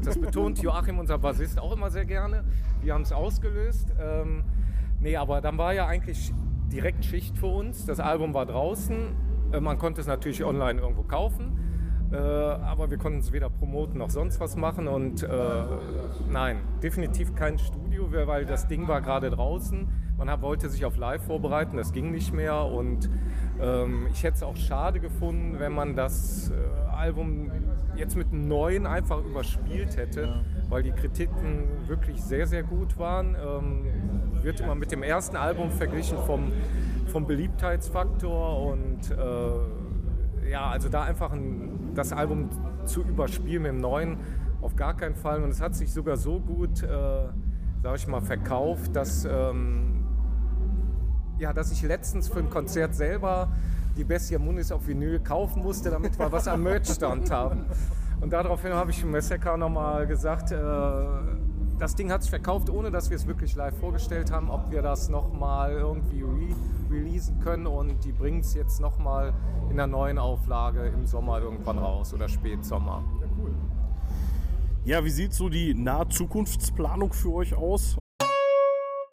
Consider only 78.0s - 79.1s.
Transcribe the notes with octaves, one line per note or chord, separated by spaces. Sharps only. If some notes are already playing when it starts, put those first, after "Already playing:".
C#5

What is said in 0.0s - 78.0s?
Das betont Joachim, unser Bassist, auch immer sehr gerne. Wir haben es ausgelöst. Ähm, nee, aber dann war ja eigentlich direkt Schicht für uns. Das Album war draußen. Äh, man konnte es natürlich online irgendwo kaufen. Äh, aber wir konnten es weder promoten noch sonst was machen. Und äh, nein, definitiv kein Studio, weil das Ding war gerade draußen. Man hat, wollte sich auf Live vorbereiten, das ging nicht mehr. Und ähm, ich hätte es auch schade gefunden, wenn man das äh, Album jetzt mit einem neuen einfach überspielt hätte, weil die Kritiken wirklich sehr, sehr gut waren. Ähm, wird immer mit dem ersten Album verglichen vom, vom Beliebtheitsfaktor und äh, ja, also da einfach ein, das Album zu überspielen mit dem neuen auf gar keinen Fall. Und es hat sich sogar so gut, äh, sag ich mal, verkauft, dass, ähm, ja, dass ich letztens für ein Konzert selber die Bestia Munis auf Vinyl kaufen musste, damit wir was am Merchstand haben. Und daraufhin habe ich im Messecker nochmal gesagt, äh, das Ding hat sich verkauft, ohne dass wir es wirklich live vorgestellt haben, ob wir das nochmal irgendwie re releasen können und die bringen es jetzt nochmal in der neuen Auflage im Sommer irgendwann raus oder Spätsommer. Ja, cool. Ja, wie sieht so die nahe Zukunftsplanung für euch aus?